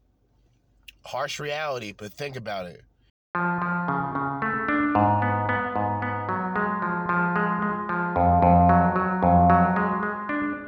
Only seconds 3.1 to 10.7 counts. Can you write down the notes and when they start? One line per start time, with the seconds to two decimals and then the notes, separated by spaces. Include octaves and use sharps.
3.35 F3
3.62 F3
3.88 C#3
4.15 C#3
4.42 A3
4.68 D4
4.95 G#2
5.22 B3
5.49 B3
5.76 G#2
6.02 B3
6.29 F#3
6.56 G#3
6.82 F3
7.09 F3
7.36 G#3
7.62 G#3
7.89 F3
8.16 F2
8.42 F2
8.69 F#3
8.96 F#3
9.23 F2
9.50 F#3
9.76 G#3
10.03 G#3
10.29 D4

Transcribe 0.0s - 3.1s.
Harsh reality, but think about it.